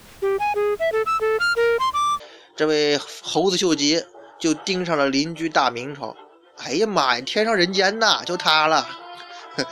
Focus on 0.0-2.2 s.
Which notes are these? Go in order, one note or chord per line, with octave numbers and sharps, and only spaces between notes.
G4
G#5
G#4
E5
A4
E6
A4
F6
A#4
C6
D6